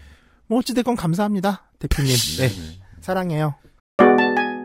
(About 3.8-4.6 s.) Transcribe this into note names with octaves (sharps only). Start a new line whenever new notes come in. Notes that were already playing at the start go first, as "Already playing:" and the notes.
G#3 B3 F#4 D5
A5
G#5